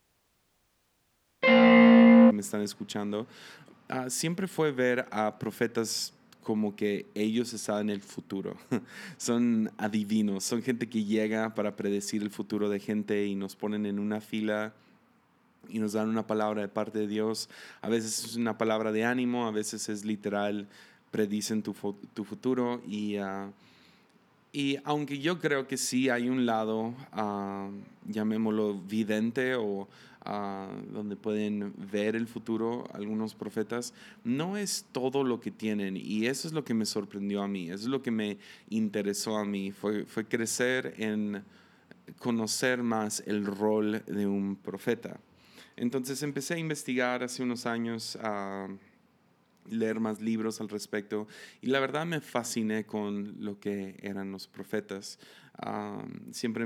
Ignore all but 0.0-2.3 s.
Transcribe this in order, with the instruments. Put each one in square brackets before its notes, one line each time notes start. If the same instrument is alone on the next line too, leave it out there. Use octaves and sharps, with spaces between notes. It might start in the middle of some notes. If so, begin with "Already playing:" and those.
[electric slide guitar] A#3 C5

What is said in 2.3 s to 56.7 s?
me están escuchando, siempre fue ver a profetas como que ellos están en el futuro. son adivinos, son gente que llega para predecir el futuro de gente y nos ponen en una fila y nos dan una palabra de parte de Dios. A veces es una palabra de ánimo, a veces es literal, predicen tu, tu futuro y... Uh, y aunque yo creo que sí hay un lado, uh, llamémoslo vidente o uh, donde pueden ver el futuro algunos profetas, no es todo lo que tienen. Y eso es lo que me sorprendió a mí, eso es lo que me interesó a mí, fue, fue crecer en conocer más el rol de un profeta. Entonces empecé a investigar hace unos años. Uh, leer más libros al respecto y la verdad me fasciné con lo que eran los profetas. siempre